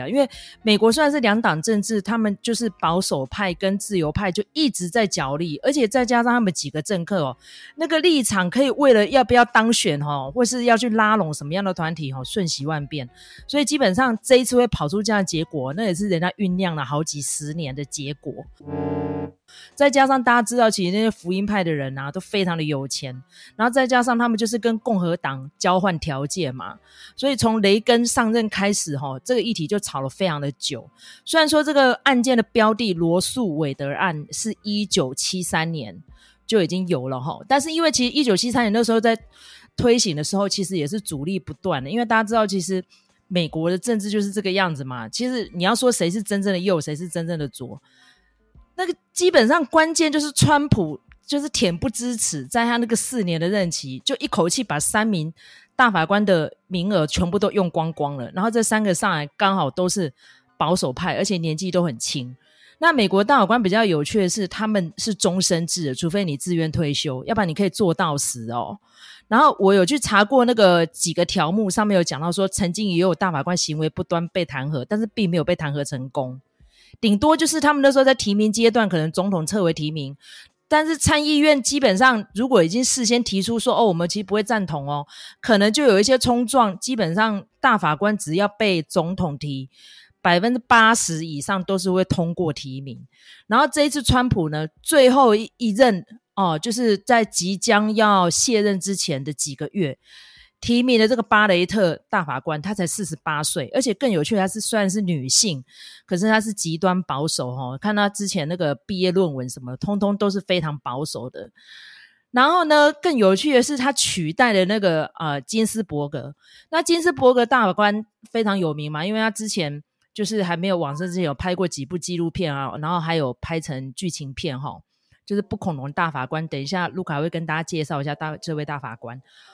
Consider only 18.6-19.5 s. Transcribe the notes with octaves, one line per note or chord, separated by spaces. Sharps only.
F#2 D3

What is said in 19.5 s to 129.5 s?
再加上大家知道，其实那些福音派的人啊，都非常的有钱。然后再加上他们就是跟共和党交换条件嘛，所以从雷根上任开始，哈，这个议题就吵了非常的久。虽然说这个案件的标的罗诉韦德案是一九七三年就已经有了哈，但是因为其实一九七三年那时候在推行的时候，其实也是阻力不断的，因为大家知道其实。美国的政治就是这个样子嘛。其实你要说谁是真正的右，谁是真正的左，那个基本上关键就是川普就是恬不知耻，在他那个四年的任期，就一口气把三名大法官的名额全部都用光光了。然后这三个上来刚好都是保守派，而且年纪都很轻。那美国大法官比较有趣的是，他们是终身制的，除非你自愿退休，要不然你可以做到死哦。然后我有去查过那个几个条目，上面有讲到说，曾经也有大法官行为不端被弹劾，但是并没有被弹劾成功。顶多就是他们那时候在提名阶段，可能总统撤回提名，但是参议院基本上如果已经事先提出说，哦，我们其实不会赞同哦，可能就有一些冲撞。基本上大法官只要被总统提，百分之八十以上都是会通过提名。然后这一次川普呢，最后一任哦，就是在即将要卸任之前的几个月，提名的这个巴雷特大法官，她才四十八岁，而且更有趣，她是虽然是女性，可是她是极端保守哦。看她之前那个毕业论文什么，通通都是非常保守的。然后呢，更有趣的是，他取代了那个呃金斯伯格。那金斯伯格大法官非常有名嘛，因为他之前就是还没有往生之前有拍过几部纪录片啊，然后还有拍成剧情片哈、哦，就是不恐龙大法官。等一下，卢卡会跟大家介绍一下大这位大法官。